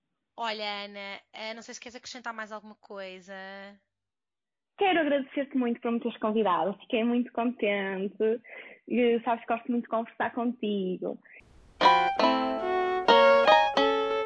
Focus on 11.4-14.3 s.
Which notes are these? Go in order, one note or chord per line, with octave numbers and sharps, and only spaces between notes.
F3 F#4 G5 B5
A3 C4 E4
F#4
A#3 A#4 C#5
D#5 G#5 A#5
C#4 A4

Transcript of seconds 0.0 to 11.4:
Olha, Ana, uh, não sei se queres acrescentar mais alguma coisa. Quero agradecer-te muito por me teres convidado. Fiquei muito contente. E, sabes que gosto muito de conversar contigo.